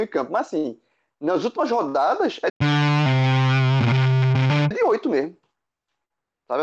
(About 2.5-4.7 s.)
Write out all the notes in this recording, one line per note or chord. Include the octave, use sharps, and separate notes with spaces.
D3
C3
A#2
C3
C3
D3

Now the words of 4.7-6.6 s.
de oito mesmo. Sabe